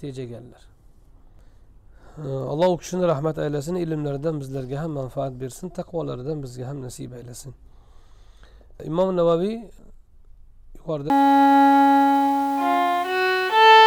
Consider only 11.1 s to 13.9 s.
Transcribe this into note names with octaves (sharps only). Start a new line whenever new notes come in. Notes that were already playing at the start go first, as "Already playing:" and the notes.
Already playing: C#4
F4
F#4
A4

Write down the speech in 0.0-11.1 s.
tejaganlar. Alloh u kishini rahmat aylasin ilmlaridan bizlarga ham manfaat bersin taqvolaridan bizga ham nasib aylasin. Imom navoiy yuqorida